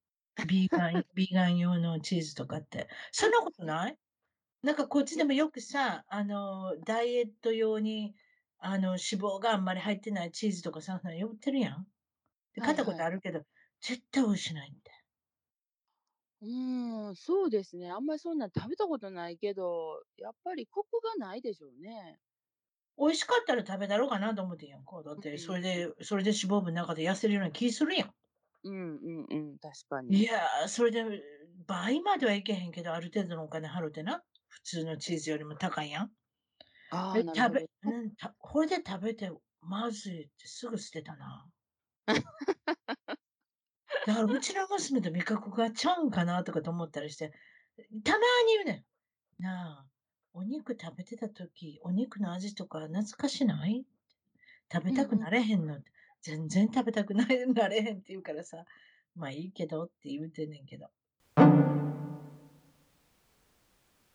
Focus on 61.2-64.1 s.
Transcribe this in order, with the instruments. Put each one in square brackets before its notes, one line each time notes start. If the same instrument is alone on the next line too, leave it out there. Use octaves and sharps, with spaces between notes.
[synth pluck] D3 D#3 F3 B3 C#4 D4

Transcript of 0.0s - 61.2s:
ビーガン、 ビーガン用のチーズとかって。そんなことない？なんかこっちでもよくさ、あの、ダイエット用に、あの、脂肪があんまり入ってないチーズとかさ、売ってるやん。で、買ったことあるけど、絶対美味しないんだよ。うーん、そうですね。あんまりそんなん食べたことないけど、やっぱりコクがないでしょうね。美味しかったら食べだろうかなと思ってんやんか。だって、それで、それで脂肪分の中で痩せるような気するやん。うんうんうん、確かいに。やー、それで、倍まではいけへんけど、ある程度のお金払うてな。普通のチーズよりも高いやん。ああ、なるで食べほど。、うん、た、これで食べて、まずいってすぐ捨てたな。だから、うちの娘と味覚がちゃうんかなとかと思ったりして、たまに言うねん。なあ、お肉食べてた時、お肉の味とか懐かしない？食べたくなれへんの？って、全然食べたくなれなれへんって言うからさ、まあいいけどって言うてんねんけど。